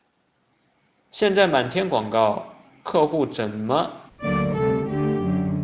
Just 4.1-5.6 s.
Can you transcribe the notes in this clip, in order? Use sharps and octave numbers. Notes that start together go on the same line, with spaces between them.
D2 D3 F#3 A#3 D5
D2 C3 G3 A4
D2 D3 A3 G4
F#2 D3 F#3